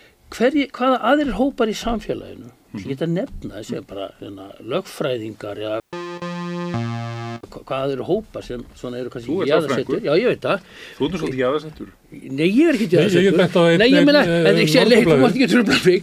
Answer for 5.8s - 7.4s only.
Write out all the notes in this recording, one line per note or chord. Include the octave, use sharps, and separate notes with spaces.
F3
F3
A#2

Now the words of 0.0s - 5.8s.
Hverji, hvaða aðrir hópar í samfélaginu ég get að nefna þessi bara hérna, lögfræðingar eða